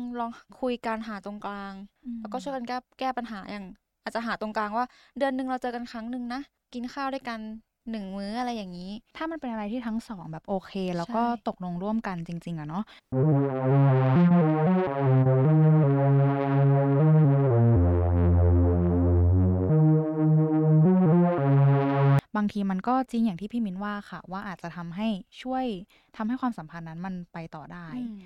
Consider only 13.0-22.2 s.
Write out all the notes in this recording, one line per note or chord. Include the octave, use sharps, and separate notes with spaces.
C3
D#3
C#3
C3
C#3
C3
F3
F3
D#3
F#3
C#3
C3
C3
D#3
C#3
D#3
C#3
C3
A#2
F2
F#2
D#3
F#3
D#3
F3
C#3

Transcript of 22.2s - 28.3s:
บางทีมันก็จริงอย่างที่พี่มิ้นว่าค่ะ ว่าอาจจะทำให้ช่วยทำให้ความสัมพันธ์นั้นมันไปต่อได้